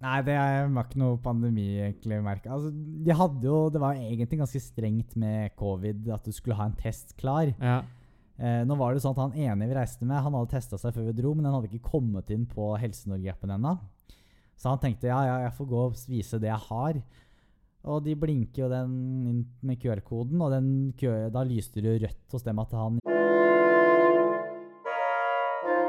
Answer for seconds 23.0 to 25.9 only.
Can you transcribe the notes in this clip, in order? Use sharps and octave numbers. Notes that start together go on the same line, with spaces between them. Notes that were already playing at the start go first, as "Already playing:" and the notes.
D3 E3 G#3 F4
A#4 C#5 D#5 F5 A#5 B5
F3 D#4 F4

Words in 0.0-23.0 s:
Nei, det var ikke noe pandemi egentlig Merket. Altså, de hadde jo Det var egentlig ganske strengt med covid at du skulle ha en test klar. Ja. Eh, nå var det sånn at Han ene vi reiste med, han hadde testa seg før vi dro, men han hadde ikke kommet inn på Helse-Norge-appen ennå. Så han tenkte ja, ja, jeg får gå og vise det jeg har. Og de blinker jo den inn med QR-koden, og den kø- da lyste det jo rødt hos dem at han